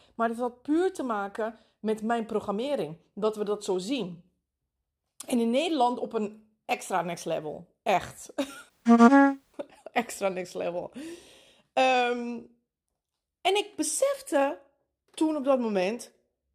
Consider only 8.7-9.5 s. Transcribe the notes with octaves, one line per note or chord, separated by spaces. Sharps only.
A#3
A#3
C#4